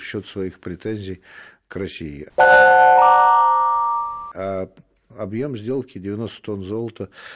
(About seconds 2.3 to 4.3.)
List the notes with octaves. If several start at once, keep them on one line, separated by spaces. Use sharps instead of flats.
C5 D5 F#5 A5 F#6
A#5 D6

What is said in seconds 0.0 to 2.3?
в счет своих претензий к России.